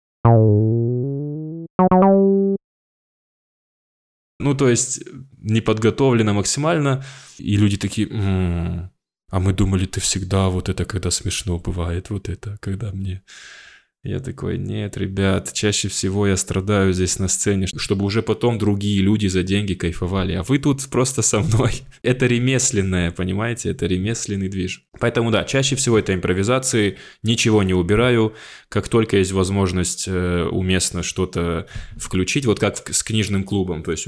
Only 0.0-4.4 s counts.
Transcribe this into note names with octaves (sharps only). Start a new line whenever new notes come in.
A#2
A2
G#2
A2
A#2
B2
C#3
D3
D#3
E3
F#3
F#3
G3